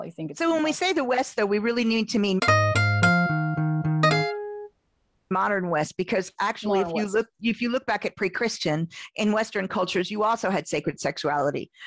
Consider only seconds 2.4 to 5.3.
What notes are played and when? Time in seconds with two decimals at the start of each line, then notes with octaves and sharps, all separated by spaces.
2.42 F5
2.47 G#2 D#5
2.75 G#2 F5
3.02 F3 F5
3.29 D#3
3.57 D#3
3.85 D#3
4.03 D#5
4.11 G#4 F5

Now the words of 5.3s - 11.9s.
modern west because actually modern if you west. look if you look back at pre-christian in western cultures you also had sacred sexuality.